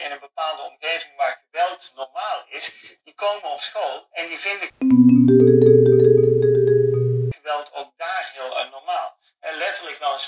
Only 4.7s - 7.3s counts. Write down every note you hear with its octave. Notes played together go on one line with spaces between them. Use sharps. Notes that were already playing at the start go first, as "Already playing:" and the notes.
C4
B2 B3
C#4
B2
G4
B2 A4
G#4
A4
B2 G#4
G4
B2
A4
G#4
B2
A4
B2 G#4
G4
B2 G#4
B2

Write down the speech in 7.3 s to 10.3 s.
geweld ook daar heel normaal. En letterlijk wel eens